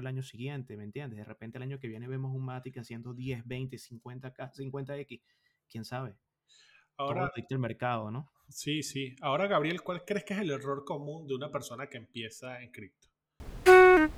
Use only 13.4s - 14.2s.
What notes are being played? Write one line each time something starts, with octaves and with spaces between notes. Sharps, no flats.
F#4
D#4